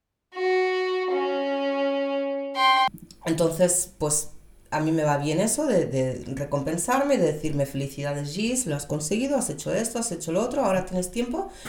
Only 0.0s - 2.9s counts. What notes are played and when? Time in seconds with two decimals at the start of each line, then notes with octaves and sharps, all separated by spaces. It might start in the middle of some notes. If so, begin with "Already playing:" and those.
0.34 F#4
1.12 C#4
2.55 G5 C6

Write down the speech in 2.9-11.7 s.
entonces, pues a mí me va bien eso de, recompensarme, de decirme felicidades Gis, lo has conseguido, has hecho esto, has hecho lo otro, ahora tienes tiempo